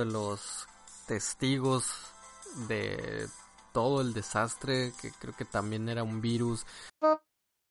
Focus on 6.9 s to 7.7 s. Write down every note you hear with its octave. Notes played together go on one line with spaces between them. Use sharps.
D#4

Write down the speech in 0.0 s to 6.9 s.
los testigos de todo el desastre, que creo que también era un virus